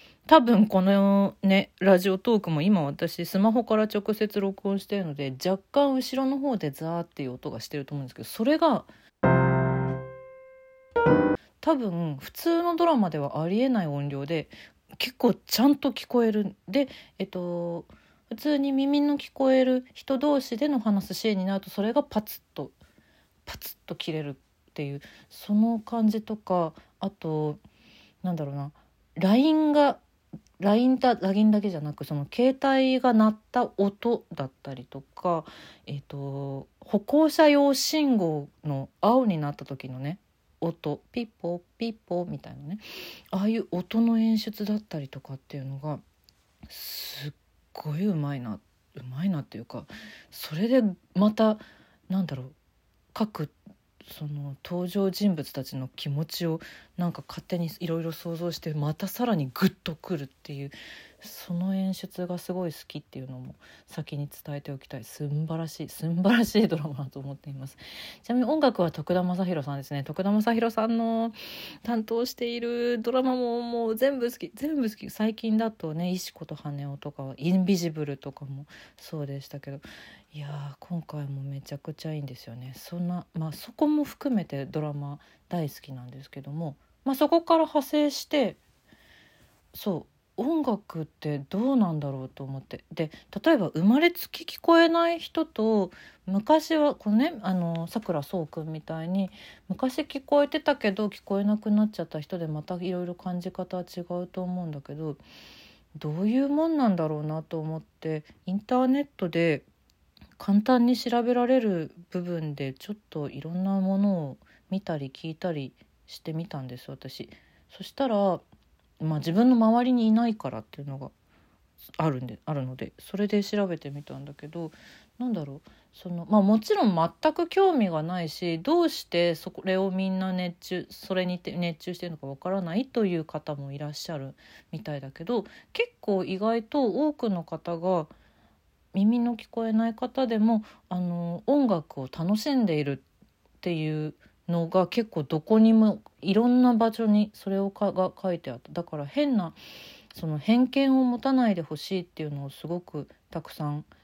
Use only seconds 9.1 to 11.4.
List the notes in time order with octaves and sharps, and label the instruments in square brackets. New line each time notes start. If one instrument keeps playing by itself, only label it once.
[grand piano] C2 C3 F3 C5
A#4
G#1 G2 D#3 B4